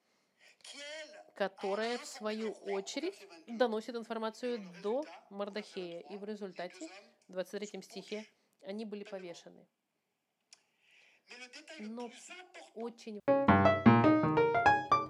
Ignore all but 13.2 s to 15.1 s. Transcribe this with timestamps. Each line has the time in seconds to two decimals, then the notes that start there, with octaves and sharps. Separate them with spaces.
13.28 C#4
13.48 G2
13.65 E5
13.86 A#2
14.04 D#4
14.23 D#3
14.37 A#4
14.55 F5
14.66 G#5
14.92 D6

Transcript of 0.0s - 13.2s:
которая, в свою очередь, доносит информацию до Мардахея. И в результате, в 23 стихе, они были повешены. Но очень